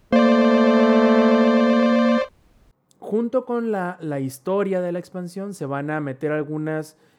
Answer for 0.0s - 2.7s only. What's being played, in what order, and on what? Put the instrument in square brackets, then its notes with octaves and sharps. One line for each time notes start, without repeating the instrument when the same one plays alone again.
[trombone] A3 [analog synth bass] A#3 [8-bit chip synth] C5 D5